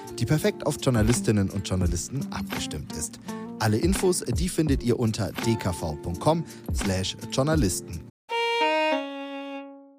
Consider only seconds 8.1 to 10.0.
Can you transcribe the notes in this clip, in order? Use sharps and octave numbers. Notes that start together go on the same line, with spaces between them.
A#4
D#4
C#4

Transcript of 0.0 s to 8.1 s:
die perfekt auf Journalistinnen und Journalisten abgestimmt ist. Alle Infos, die findet ihr unter dkv.com slash Journalisten.